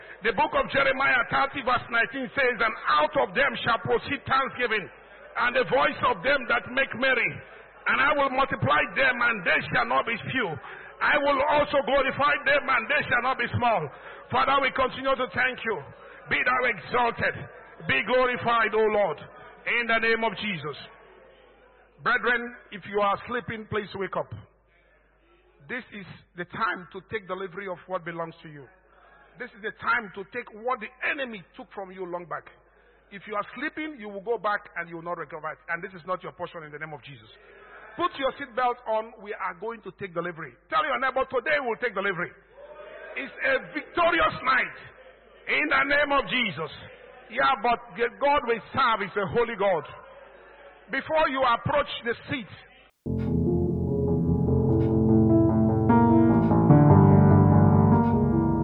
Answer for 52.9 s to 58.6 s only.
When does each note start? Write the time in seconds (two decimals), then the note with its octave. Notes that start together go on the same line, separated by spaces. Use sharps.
53.06 F1
53.27 E2
53.46 F3
53.67 F3
53.87 C#3
54.07 E2
54.27 F1
54.47 F1
54.68 A2
54.89 A2
55.09 A2
55.29 E4
55.49 A2
55.69 A2
55.89 A#3
56.09 E4
56.29 A1
56.50 A1
56.70 D3
56.90 G2
57.11 A1
57.31 G2
57.51 A1
57.71 A1
57.92 A#3
58.12 C#2
58.31 E3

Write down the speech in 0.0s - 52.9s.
The book of Jeremiah 30 verse 19 says, And out of them shall proceed thanksgiving, and the voice of them that make merry. And I will multiply them, and they shall not be few. I will also glorify them, and they shall not be small. Father, we continue to thank you. Be thou exalted. Be glorified, O Lord. In the name of Jesus. Brethren, if you are sleeping, please wake up. This is the time to take delivery of what belongs to you. This is the time to take what the enemy took from you long back. If you are sleeping, you will go back and you will not recover it. And this is not your portion in the name of Jesus. Put your seatbelt on. We are going to take delivery. Tell your neighbor, today we'll take delivery. It's a victorious night in the name of Jesus. Yeah, but God we serve is a holy God. Before you approach the seat